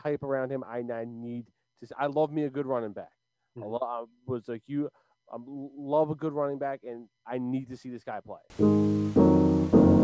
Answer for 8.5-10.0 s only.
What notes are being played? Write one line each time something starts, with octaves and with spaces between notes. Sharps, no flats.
G#2 D#3 G#3
F2 D#3 F#3
F#1 F2 D#3 F#3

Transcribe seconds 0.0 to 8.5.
hype around him. I, I need to. I love me a good running back. I, Mhm. lo- I was like you. I love a good running back, and I need to see this guy play.